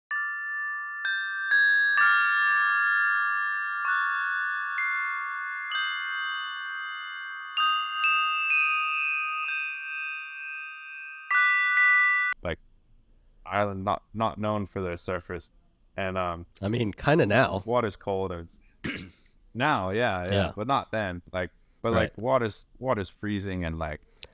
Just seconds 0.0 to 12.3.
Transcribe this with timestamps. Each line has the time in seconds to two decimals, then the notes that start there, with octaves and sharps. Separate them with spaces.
0.11 D6 F6 A6
1.05 G6
1.51 G#6
1.97 D6 F6 A6
3.85 C#6 F#6
4.78 C7
5.70 D#6 G6 F#7
7.57 D#6 G6 F7
8.04 E7
8.50 D#7
8.61 D7
8.70 D#7
9.44 D#6 G6
11.31 D6 F#6 B6
11.77 B6